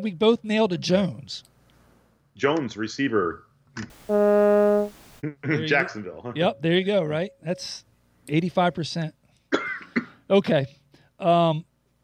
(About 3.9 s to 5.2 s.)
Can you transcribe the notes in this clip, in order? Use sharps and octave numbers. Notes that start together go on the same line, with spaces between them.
G#3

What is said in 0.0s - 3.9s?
We both nailed a Jones. Jones receiver,